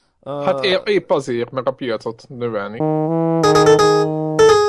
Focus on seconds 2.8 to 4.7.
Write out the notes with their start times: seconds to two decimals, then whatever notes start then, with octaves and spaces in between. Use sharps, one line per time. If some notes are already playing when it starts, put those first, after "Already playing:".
Already playing: D#3
3.08 E3
3.43 D#3 G#4
3.55 G#4
3.66 A4
3.79 D#3 G#4
4.39 A4
4.49 G#4